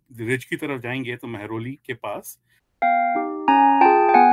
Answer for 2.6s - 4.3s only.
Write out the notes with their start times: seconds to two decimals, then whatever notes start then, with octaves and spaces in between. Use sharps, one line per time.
2.82 B3 F5 G5
3.15 D#4 G4
3.48 C#4 G#5 A#5
3.81 F4 G#4 G5 A5
4.09 G5
4.14 B3 F#5 G#5